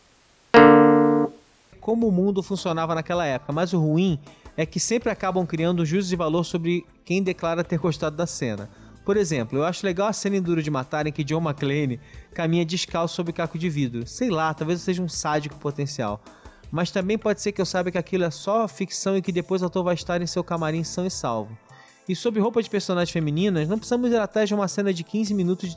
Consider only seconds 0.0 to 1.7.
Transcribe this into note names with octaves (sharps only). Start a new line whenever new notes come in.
D3 A#3